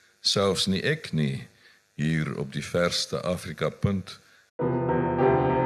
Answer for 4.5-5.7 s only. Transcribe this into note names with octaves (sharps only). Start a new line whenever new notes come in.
E2 C3 F3 B4
E2 C3 F3
D2 C3 F3 G4
C3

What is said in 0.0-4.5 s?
selfs nie ek nie hier op die verste Afrika punt